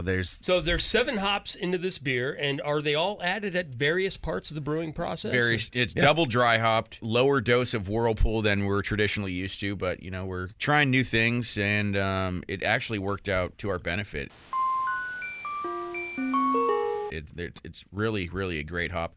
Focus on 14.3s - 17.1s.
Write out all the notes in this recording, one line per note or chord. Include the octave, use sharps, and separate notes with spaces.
C6
F#6
D7
D6
F4
D7
C4
C#6
A#4
G#4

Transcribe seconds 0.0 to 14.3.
There's So there's seven hops into this beer, and are they all added at various parts of the brewing process? Very, it's double dry hopped, lower dose of whirlpool than we're traditionally used to, but you know we're trying new things, and um, it actually worked out to our benefit.